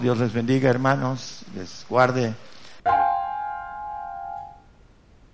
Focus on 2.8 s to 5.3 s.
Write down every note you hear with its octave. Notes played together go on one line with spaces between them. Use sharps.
F5 G5 G#5 C6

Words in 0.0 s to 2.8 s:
Dios les bendiga, hermanos, les guarde